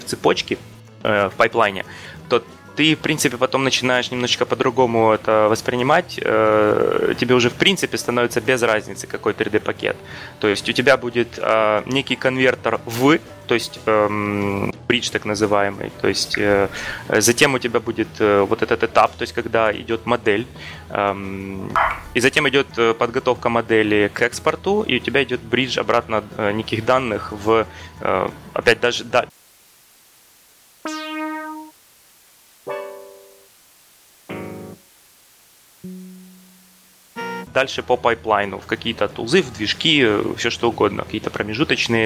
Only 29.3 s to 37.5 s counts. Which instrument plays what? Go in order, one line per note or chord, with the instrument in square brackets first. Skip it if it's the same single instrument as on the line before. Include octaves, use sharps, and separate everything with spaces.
[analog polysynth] D#4
[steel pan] G4 B4 C#5 D5 A5 C#6
[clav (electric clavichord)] F2 G#2 D#3 F#3
[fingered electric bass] F#3
[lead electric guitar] F#3 B3 [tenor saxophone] A#4